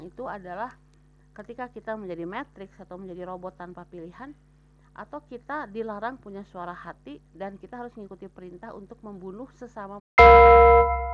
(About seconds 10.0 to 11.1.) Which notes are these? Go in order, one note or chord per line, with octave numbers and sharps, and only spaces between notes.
C2 A#4 F5 B5 E6 C7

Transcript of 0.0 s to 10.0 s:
itu adalah ketika kita menjadi matrix atau menjadi robot tanpa pilihan atau kita dilarang punya suara hati dan kita harus mengikuti perintah untuk membunuh sesama